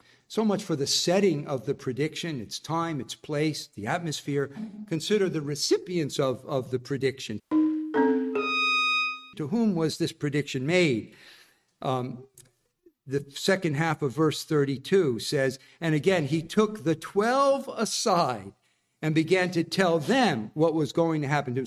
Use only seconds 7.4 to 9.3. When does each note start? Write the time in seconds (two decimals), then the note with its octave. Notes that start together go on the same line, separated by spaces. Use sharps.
7.51 D#4
7.94 C4 C#4 A4
8.35 G#4 D#6